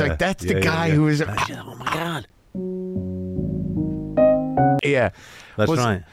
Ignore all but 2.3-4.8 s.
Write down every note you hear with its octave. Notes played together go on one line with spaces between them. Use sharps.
F#3
F#2
G#1
D#3
C4 D#5
C#3 F#5